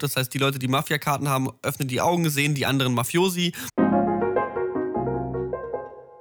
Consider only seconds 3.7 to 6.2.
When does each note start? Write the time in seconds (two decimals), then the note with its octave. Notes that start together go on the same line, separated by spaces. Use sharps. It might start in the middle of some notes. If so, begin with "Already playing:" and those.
3.78 A#1 G#2 F3 G#3 C4 D#4
3.92 C#4 F4
4.07 F4 G#4
4.21 F#4 A#4
4.36 G#4 C5
4.56 F#4 A#4
4.75 D#4 F#4
4.94 C2 C3 F#3 F4 G#4
5.06 A#4
5.14 F4 G#4
5.33 F#4 A#4
5.53 C5
5.63 A#4
5.73 G#4 C5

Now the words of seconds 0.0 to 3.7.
Das heißt, die Leute, die Mafia-Karten haben, öffnen die Augen, sehen die anderen Mafiosi